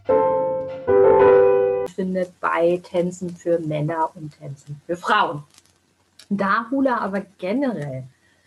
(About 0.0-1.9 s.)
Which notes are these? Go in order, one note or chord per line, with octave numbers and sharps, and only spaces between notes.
A4 C5
G4 B4
A4 C5
G4 B4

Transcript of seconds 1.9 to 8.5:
findet bei Tänzen für Männer und Tänzen für Frauen. Da Hula aber generell